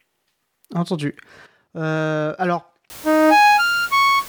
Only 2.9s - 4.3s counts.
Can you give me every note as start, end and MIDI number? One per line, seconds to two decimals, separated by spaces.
3.06 3.30 63
3.30 3.56 80
3.59 3.84 89
3.92 4.19 85